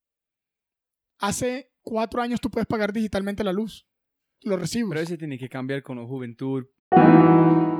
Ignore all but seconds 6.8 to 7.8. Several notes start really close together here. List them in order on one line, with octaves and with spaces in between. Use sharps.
F#4 E3 D#4